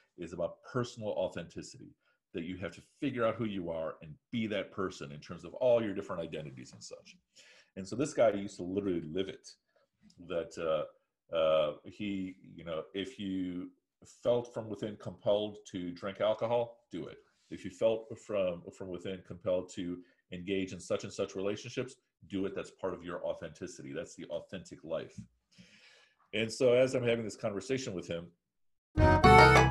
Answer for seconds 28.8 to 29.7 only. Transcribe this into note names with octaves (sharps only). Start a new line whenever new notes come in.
F#1 E2 F#3 D#4
D2 B2 G3 F#4 A4 F#5
C2 E3 D#4 A#4
D4 G#5 B5